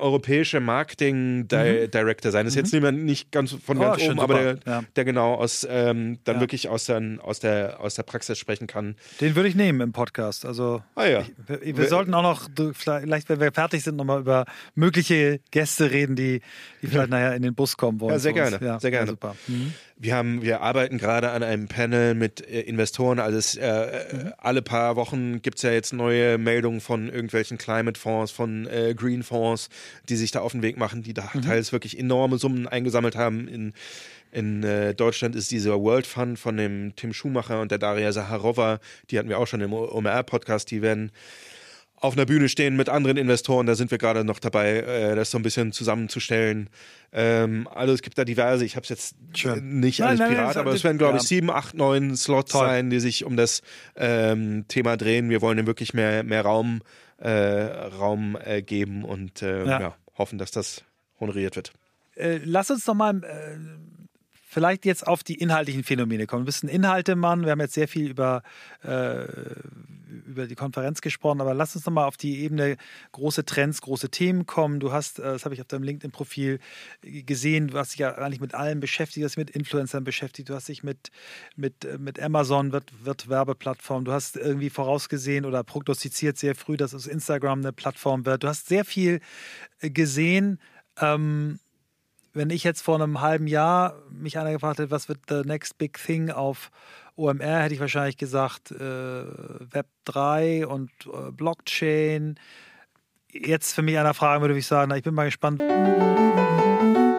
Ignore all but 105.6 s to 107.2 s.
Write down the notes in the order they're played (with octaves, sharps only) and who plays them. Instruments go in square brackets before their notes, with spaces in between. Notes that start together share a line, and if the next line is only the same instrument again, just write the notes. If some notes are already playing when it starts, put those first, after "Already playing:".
Already playing: [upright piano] D4
F#4
[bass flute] G3
[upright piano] G4
[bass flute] F#3 [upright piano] A4
[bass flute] A3 [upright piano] A4
[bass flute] F#3 [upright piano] B4
[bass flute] E3
[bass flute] G3 [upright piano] A4
[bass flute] A3 [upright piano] A4
[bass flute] B3 [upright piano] F#4